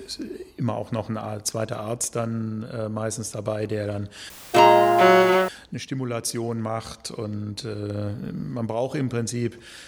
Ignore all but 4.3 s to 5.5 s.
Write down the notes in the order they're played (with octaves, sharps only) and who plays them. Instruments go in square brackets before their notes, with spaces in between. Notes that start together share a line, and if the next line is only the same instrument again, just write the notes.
[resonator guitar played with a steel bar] A#2 G#3 A#5 [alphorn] F4
[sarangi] F#3